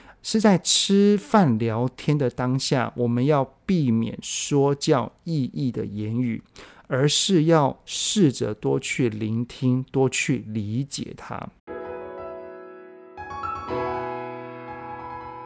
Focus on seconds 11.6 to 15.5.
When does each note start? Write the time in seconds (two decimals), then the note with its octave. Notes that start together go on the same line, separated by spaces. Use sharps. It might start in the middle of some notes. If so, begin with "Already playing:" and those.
11.67 F#3 B3 E4 G#4
11.85 B4
12.01 C#5
12.18 E5
13.17 G#5
13.30 C#6
13.43 E6
13.55 C#6
13.68 B2 B3 E4 B5
13.77 G#5
13.85 F#5
13.94 G#5
14.68 G#5
14.79 B5
14.89 G#5
14.99 B5
15.10 G#5
15.21 B5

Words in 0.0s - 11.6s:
是在吃饭聊天的当下，我们要避免说教意义的言语，而是要试着多去聆听，多去理解他。